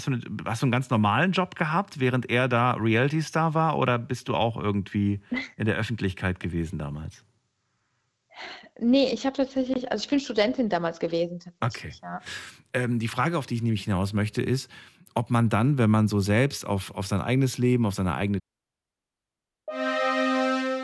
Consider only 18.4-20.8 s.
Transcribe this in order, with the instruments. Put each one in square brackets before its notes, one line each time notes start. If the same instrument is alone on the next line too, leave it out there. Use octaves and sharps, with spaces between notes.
[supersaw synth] C4 [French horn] D#5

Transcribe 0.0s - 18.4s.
für eine, hast du einen ganz normalen Job gehabt, während er da Reality Star war, oder bist du auch irgendwie in der Öffentlichkeit gewesen damals? Nee, ich habe tatsächlich, also ich bin Studentin damals gewesen. Okay. Ja. Ähm, die Frage, auf die ich nämlich hinaus möchte, ist, ob man dann, wenn man so selbst auf, auf sein eigenes Leben, auf seine eigene